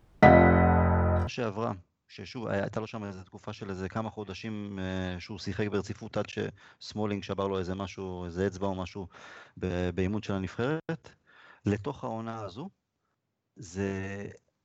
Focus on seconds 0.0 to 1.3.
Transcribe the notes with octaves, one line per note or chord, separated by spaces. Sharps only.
F1 F2 F4 D#5 F#5 B6